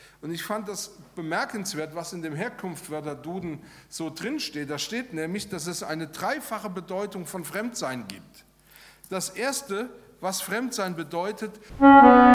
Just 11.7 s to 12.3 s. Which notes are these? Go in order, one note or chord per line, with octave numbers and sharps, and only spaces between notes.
C#4
B3